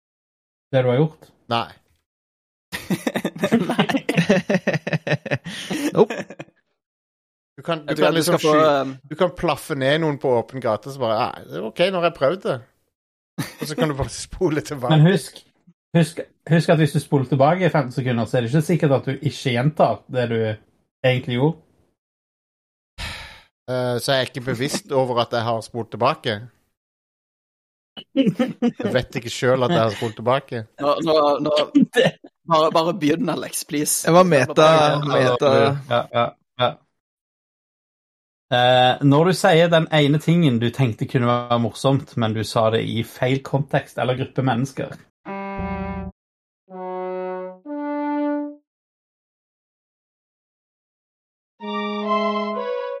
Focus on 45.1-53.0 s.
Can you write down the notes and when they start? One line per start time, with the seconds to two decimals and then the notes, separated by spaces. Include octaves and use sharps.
45.26 G3
45.58 A1 D#2 F#3
46.71 F#3
47.67 D4
51.62 G#3 A#5 D6
52.05 E5 C6
52.56 B4 C#5